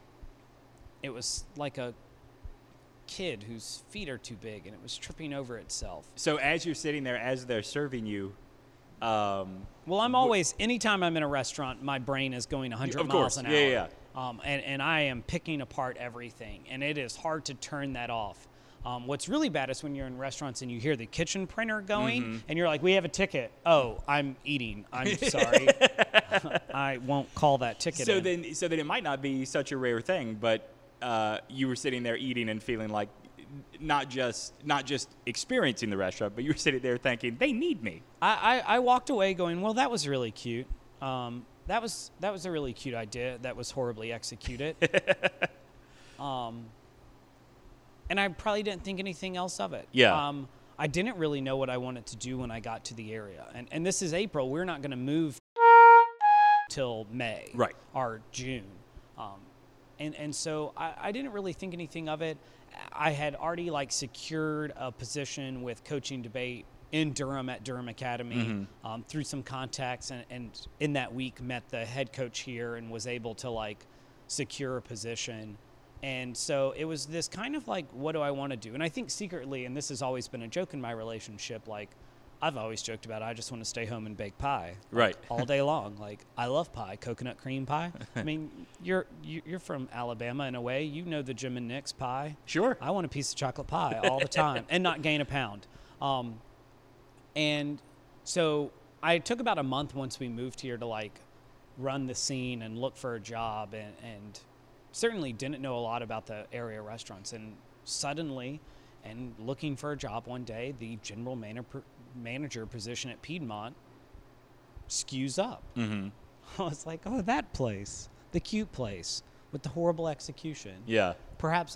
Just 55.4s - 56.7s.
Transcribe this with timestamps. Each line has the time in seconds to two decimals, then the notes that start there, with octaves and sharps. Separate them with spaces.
55.59 A#4
56.23 G#5